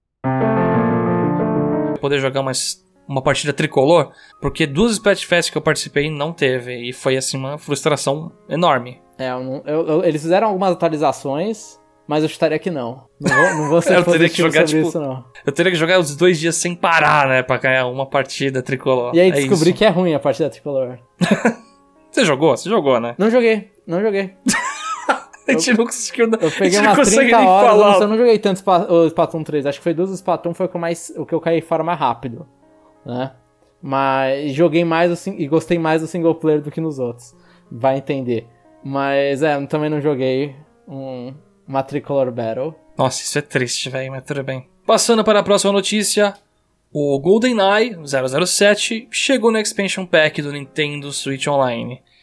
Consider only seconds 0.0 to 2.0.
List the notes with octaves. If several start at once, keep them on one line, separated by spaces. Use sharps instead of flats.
C3
A3
F3
A#2
A#2
F3
D3
A3
D3
D#4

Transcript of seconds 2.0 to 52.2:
poder jogar umas uma partida tricolor, porque duas Splatfest que eu participei não teve, e foi assim uma frustração enorme. É, eu, eu, eu, eles fizeram algumas atualizações, mas eu chutaria que não. Não vou, não vou ser eu teria que jogar, tipo, isso, não. Eu teria que jogar os dois dias sem parar, né, pra ganhar uma partida tricolor. E aí é descobri isso. que é ruim a partida tricolor. Você jogou? Você jogou, né? Não joguei, não joguei. a gente não conseguiu. Eu peguei uma 30 horas, eu não joguei tanto o Splatoon 3. Acho que foi dos Splatoon foi o que, mais, o que eu caí fora mais rápido né? Mas joguei mais e gostei mais do single player do que nos outros. Vai entender. Mas é, também não joguei um Matricolor Battle. Nossa, isso é triste, velho, mas tudo bem. Passando para a próxima notícia. O GoldenEye 007 chegou no Expansion Pack do Nintendo Switch Online.